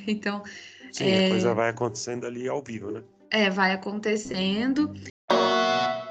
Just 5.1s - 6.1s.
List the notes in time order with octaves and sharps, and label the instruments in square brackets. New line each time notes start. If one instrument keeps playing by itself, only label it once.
[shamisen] F#3 A#3 [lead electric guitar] B3 F#4 [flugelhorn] E5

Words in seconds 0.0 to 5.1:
Então. Sim, é, a coisa vai acontecendo ali ao vivo, né? É, vai acontecendo